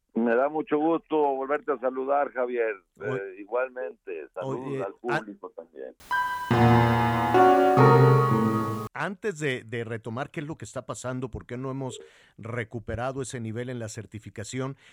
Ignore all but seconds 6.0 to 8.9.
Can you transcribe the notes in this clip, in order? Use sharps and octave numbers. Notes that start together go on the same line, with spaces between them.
B5 G6
E2 A#2 F4 F#5
C#4 F#4 D5
C3 G#3 A4 A#4 C#6 D#6
A2